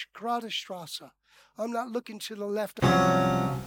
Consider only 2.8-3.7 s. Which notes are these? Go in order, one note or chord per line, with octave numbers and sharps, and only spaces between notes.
C2 C3 F3 F#3 C#4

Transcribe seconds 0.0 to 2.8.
gerade Straße. I'm not looking to the left,